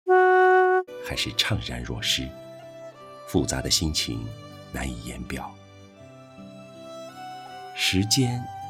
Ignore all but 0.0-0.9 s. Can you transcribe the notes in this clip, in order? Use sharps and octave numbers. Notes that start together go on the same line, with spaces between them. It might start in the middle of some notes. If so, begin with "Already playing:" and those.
F#4